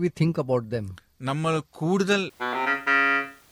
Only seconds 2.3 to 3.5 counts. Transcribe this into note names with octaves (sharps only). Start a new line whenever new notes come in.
B2
C3
C#3
C#3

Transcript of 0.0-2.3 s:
we think about them, നമ്മൾ കൂടുതൽ